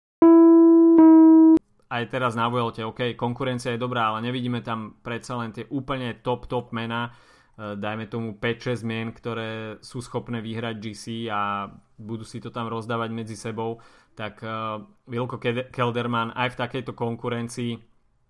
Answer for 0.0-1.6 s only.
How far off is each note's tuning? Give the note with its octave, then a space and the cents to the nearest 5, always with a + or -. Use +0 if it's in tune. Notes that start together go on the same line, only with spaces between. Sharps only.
E4 +10
E4 -45